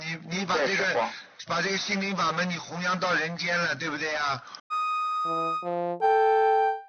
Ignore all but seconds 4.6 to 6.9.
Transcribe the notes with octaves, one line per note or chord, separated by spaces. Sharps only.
D#6
E3
F3
A4 G5